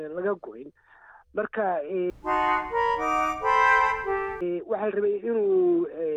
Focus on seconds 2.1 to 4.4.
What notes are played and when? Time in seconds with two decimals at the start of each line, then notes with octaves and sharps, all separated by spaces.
2.24 D#4 F#4 A5 C6
2.71 A#4 C#5 B5
2.97 D#4 F#5 D6
3.42 A4 C5 G5 B5
4.04 G4 A4